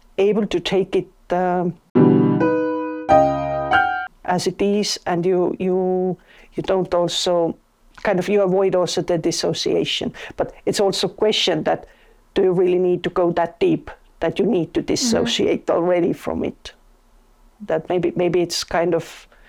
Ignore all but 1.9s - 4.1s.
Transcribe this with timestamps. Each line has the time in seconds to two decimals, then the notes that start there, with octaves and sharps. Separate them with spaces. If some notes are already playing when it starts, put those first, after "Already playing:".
1.95 B2 D3 E3 G3
2.40 D#4 B4
3.09 C#2 D#5 F5 G5
3.71 F#5 G5 F6 G6